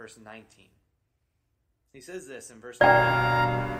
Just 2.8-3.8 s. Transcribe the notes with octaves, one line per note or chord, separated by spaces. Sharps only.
D#1 G2 B2 A#4 D5 F5 G5 A#5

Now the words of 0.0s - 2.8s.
verse 19. He says this in verse